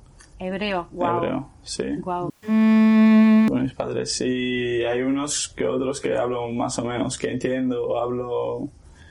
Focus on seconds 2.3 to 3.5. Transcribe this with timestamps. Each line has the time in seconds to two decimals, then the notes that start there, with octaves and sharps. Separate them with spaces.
2.47 A3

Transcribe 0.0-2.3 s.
Hebreo, wow. Hebreo, sí, Guau.